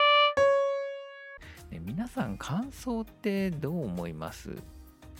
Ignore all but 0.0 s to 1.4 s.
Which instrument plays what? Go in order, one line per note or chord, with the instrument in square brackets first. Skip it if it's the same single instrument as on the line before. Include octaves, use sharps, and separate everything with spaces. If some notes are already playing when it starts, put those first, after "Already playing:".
Already playing: [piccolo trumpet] D5
[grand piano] C#5